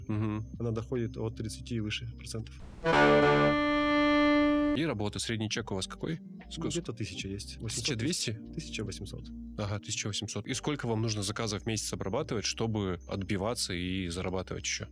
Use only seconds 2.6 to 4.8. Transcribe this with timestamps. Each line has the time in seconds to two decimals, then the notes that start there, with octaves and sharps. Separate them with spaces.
2.84 E3
2.91 D2 D3 D4
3.21 D2 D3